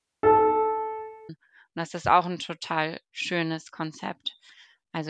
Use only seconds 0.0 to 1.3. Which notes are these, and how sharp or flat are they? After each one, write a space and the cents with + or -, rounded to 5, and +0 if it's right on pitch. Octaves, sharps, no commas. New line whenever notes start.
A4 -10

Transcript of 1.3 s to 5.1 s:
Und das ist auch ein total schönes Konzept. Also